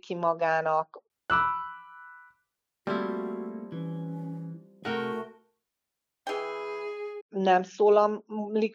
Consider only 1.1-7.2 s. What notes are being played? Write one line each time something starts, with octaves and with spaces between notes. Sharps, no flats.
B5 D6 E6 F#6
F3 G3 A3 A#3 C4 E4 F#4
E3 C#4
C3 A3 E4 F#4 G#4 A#4 G5
E3 G#4 G5